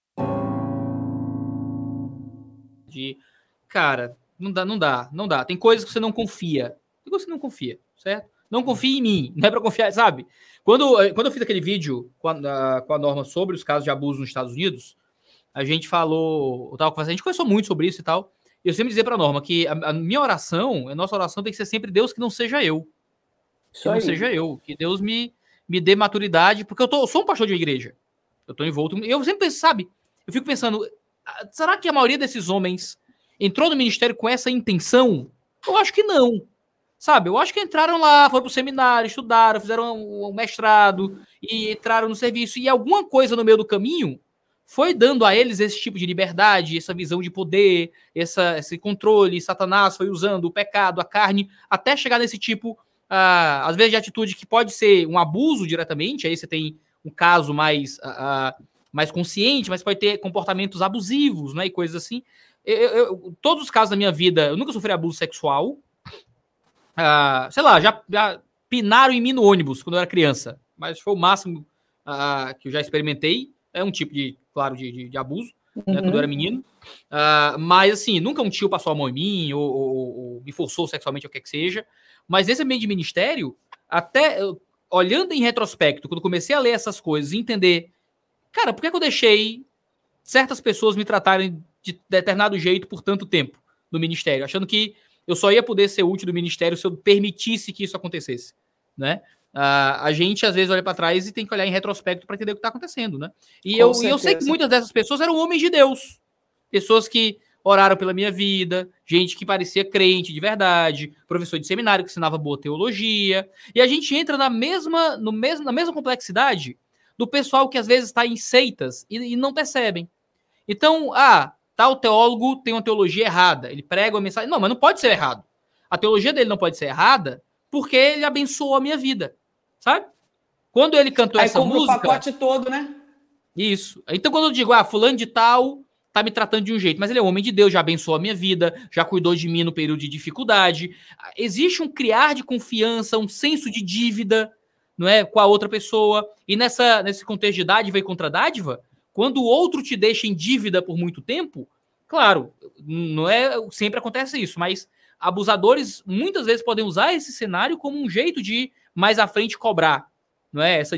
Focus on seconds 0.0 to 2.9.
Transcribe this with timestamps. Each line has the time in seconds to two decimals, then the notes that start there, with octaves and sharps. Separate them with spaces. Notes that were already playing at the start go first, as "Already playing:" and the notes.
0.18 E2 A2 C#3 G3 C4 A5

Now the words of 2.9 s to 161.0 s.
de cara, não dá, não dá, não dá. Tem coisas que você não confia. Tem coisas que você não confia, certo? Não confie em mim, não é para confiar, sabe? Quando, eh, quando eu fiz aquele vídeo com a, com a Norma sobre os casos de abuso nos Estados Unidos, a gente falou, eu tava a gente conversou muito sobre isso e tal. E eu sempre dizia para a Norma que a, a, minha oração, a nossa oração tem que ser sempre Deus que não seja eu. Que não seja eu, que Deus me, me dê maturidade, porque eu, tô, eu sou um pastor de igreja. Eu tô envolto. Eu sempre penso, sabe? Eu fico pensando, será que a maioria desses homens entrou no ministério com essa intenção? Eu acho que não. Sabe, eu acho que entraram lá, foram para o seminário, estudaram, fizeram um, mestrado e entraram no serviço. E alguma coisa no meio do caminho foi dando a eles esse tipo de liberdade, essa visão de poder, essa, esse controle. Satanás foi usando o pecado, a carne, até chegar nesse tipo, uh, às vezes, de atitude que pode ser um abuso diretamente. Aí você tem um caso mais, uh, mais consciente, mas pode ter comportamentos abusivos né, e coisas assim. Eu, eu, todos os casos da minha vida, eu nunca sofri abuso sexual. Uh, sei lá, já, já, pinaram em mim no ônibus quando eu era criança. Mas foi o máximo uh, que eu já experimentei. É um tipo de, claro, de, de, de, abuso. uhum. né, quando eu era menino. Uh, mas, assim, nunca um tio passou a mão em mim ou, ou, ou me forçou sexualmente, ou o que que seja. Mas nesse ambiente de ministério, até olhando em retrospecto, quando comecei a ler essas coisas e entender, cara, por que, que eu deixei certas pessoas me tratarem de determinado jeito por tanto tempo no ministério, achando que eu só ia poder ser útil no ministério se eu permitisse que isso acontecesse, né? A gente às vezes olha para trás e tem que olhar em retrospecto para entender o que está acontecendo, né? E eu, e eu sei que muitas dessas pessoas eram homens de Deus, pessoas que oraram pela minha vida, gente que parecia crente de verdade, professor de seminário que ensinava boa teologia, e a gente entra na mesma, no mesmo, na mesma complexidade do pessoal que às vezes está em seitas e, e não percebem. Então, ah, tal teólogo tem uma teologia errada, ele prega uma mensagem. Não, mas não pode ser errado. A teologia dele não pode ser errada porque ele abençoou a minha vida, sabe? Quando ele cantou Aí essa música. o pacote todo, né? Isso. Então, quando eu digo, ah, fulano de tal tá me tratando de um jeito, mas ele é homem de Deus, já abençoou a minha vida, já cuidou de mim no período de dificuldade. Existe um criar de confiança, um senso de dívida, não é, com a outra pessoa. E nessa nesse contexto de dádiva e contra dádiva, quando o outro te deixa em dívida por muito tempo, claro, não é sempre acontece isso, mas abusadores muitas vezes podem usar esse cenário como um jeito de mais à frente cobrar, não é essa